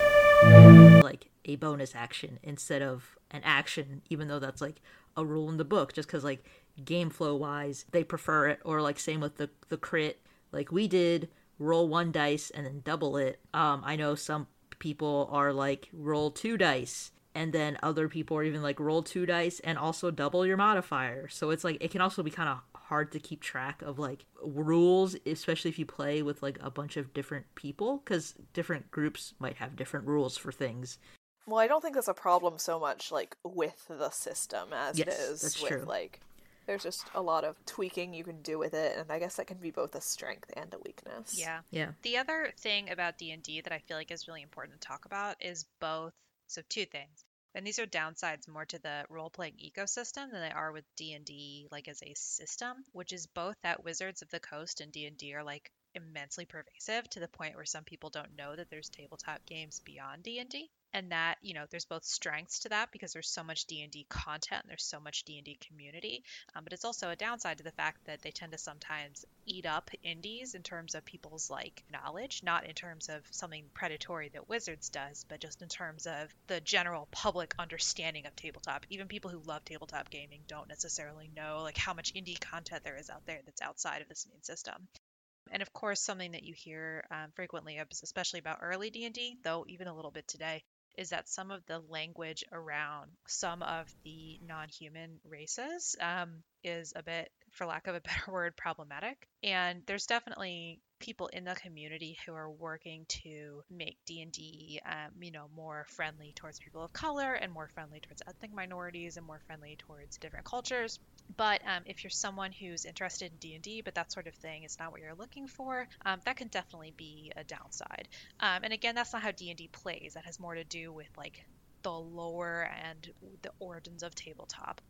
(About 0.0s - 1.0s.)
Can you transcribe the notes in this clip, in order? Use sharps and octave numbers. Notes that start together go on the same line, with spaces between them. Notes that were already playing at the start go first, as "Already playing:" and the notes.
Already playing: D5
A2 E3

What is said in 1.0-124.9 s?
like a bonus action instead of an action, even though that's like a rule in the book, just because like game flow wise, they prefer it. Or like same with the the crit, like we did roll one dice and then double it. Um, I know some people are like roll two dice and then other people are even like roll two dice and also double your modifier. So it's like it can also be kind of hard to keep track of like rules, especially if you play with like a bunch of different people, because different groups might have different rules for things. Well, I don't think that's a problem so much like with the system as it Yes, is that's with true. like there's just a lot of tweaking you can do with it and I guess that can be both a strength and a weakness. Yeah. Yeah. The other thing about D&D that I feel like is really important to talk about is both so two things. And these are downsides more to the role-playing ecosystem than they are with D&D like as a system, which is both that Wizards of the Coast and D&D are like immensely pervasive to the point where some people don't know that there's tabletop games beyond D&D. And that, you know, there's both strengths to that because there's so much D&D content and there's so much D&D community. Um, but it's also a downside to the fact that they tend to sometimes eat up indies in terms of people's like knowledge, not in terms of something predatory that Wizards does, but just in terms of the general public understanding of tabletop. Even people who love tabletop gaming don't necessarily know like how much indie content there is out there that's outside of this main system. And of course, something that you hear um, frequently, especially about early D&D, though even a little bit today, is that some of the language around some of the non-human races um, is a bit, for lack of a better word, problematic. And there's definitely people in the community who are working to make D&D, um, you know, more friendly towards people of color and more friendly towards ethnic minorities and more friendly towards different cultures. But um, if you're someone who's interested in D&D, but that sort of thing is not what you're looking for, um, that can definitely be a downside. Um, and again, that's not how D&D plays. That has more to do with like the lore and the origins of tabletop.